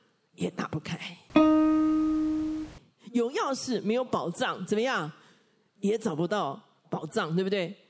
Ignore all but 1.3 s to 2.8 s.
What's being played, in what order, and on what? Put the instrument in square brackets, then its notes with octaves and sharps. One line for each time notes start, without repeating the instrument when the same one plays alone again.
[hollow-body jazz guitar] D#4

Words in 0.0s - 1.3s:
也打不开；